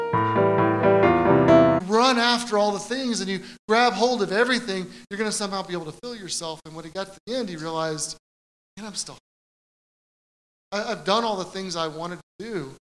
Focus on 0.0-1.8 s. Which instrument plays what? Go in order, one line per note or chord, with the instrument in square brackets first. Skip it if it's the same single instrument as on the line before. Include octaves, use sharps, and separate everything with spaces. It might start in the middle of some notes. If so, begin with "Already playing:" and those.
Already playing: [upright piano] A#4
A2
E3 G3
A2
E3 G3
E2 F4
C3 E3 G3
E2 E4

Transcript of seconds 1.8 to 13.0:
run after all the things and you grab hold of everything, you're going to somehow be able to fill yourself. And when he got to the end, he realized, man, I'm still. I, I've done all the things I wanted to do,